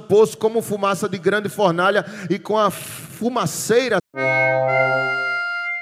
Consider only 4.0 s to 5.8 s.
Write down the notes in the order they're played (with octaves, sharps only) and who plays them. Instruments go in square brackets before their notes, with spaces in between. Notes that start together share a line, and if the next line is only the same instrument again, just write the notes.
[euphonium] C3 [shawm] D#4
[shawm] F5